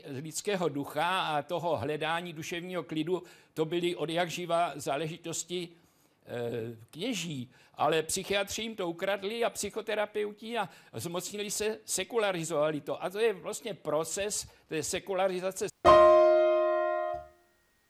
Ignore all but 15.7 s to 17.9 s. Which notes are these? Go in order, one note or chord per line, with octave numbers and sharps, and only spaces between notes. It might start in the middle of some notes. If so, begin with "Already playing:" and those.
F4 D#5 F5 C6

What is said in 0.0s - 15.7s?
lidského ducha a toho hledání duševního klidu, to byly od jak živa záležitosti Eh, kněží, ale psychiatři jim to ukradli a psychoterapeuti a zmocnili se, sekularizovali to. A to je vlastně proces té sekularizace